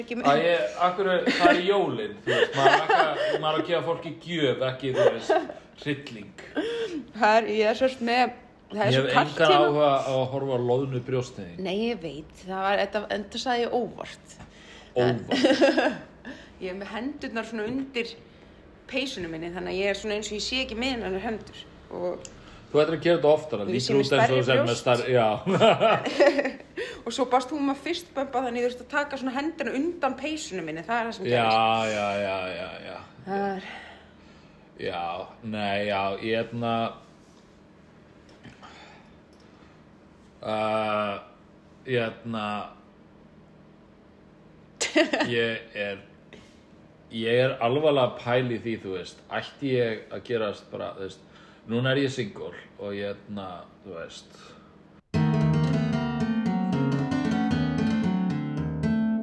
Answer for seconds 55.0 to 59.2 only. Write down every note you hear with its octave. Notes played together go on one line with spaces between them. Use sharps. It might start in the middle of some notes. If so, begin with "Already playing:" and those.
D#3 A3 B3
A3
D#2
A#3
D#2 C4
A3 B3
D2 A#3 C4
A3
F#3
C#3 A#3 C4
C4 D4
D2
C4 D4
A3
B3 C#4
D#2 B3 C#4
A3
C#4
C4 D4
F#3
D3
D#2
A3